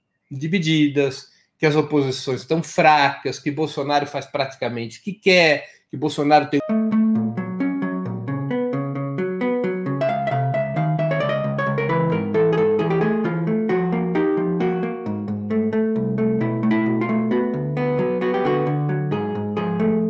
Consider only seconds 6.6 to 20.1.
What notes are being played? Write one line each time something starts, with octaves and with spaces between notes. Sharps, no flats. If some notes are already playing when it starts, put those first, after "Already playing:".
Already playing: D#5
A3
A3
A#2
F#3
C#4
F#3
A#2
C#3
B3
C#3
C#3
F#3
B3
F#3
C#3
E5
C#2 F5
E5
C3 F5
C#2 E5
D#3 F5
D#3 E5
C#5
C#2 D5
D#5
C#2
C#5
C#2
A#4
E3 B4
G#2 A#4
E3 A4
G#4
G#2 A4
E3 G#4
G4
A3 G#4
E3 F4
A3
F3 F#4
A#3
D#4 G4
F3
A#3 F#4
A#3
G#2
G#2
A3
A3
C2
A3
B2 E4
A3
E4
B2
F4
A3
B3 F#4
D2
B3
F#3
B3 F#4
G4
D3 F#4
D3
F#3
G#2 G#4
G#2
F3 G#4
A3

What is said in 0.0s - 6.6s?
divididas, que as oposições estão fracas, que Bolsonaro faz praticamente o que quer, que Bolsonaro tem